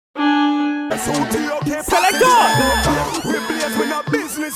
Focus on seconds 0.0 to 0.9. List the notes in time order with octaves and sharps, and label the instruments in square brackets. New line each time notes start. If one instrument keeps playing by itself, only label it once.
[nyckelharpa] D4 G#5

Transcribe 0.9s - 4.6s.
Selector.